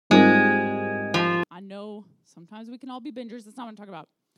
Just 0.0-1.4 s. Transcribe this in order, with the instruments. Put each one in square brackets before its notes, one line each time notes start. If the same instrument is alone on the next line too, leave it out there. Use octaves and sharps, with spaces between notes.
[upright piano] G#2 G3 C4 F4 A#4 [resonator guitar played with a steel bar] G#3
[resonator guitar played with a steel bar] F3